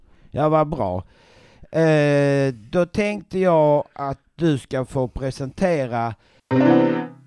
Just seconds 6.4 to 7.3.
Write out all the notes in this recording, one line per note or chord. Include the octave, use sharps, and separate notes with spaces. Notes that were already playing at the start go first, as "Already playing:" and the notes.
C3 E3 B3 C4 D4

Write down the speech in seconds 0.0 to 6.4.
Ja, vad bra. Eh, då tänkte jag att du ska få presentera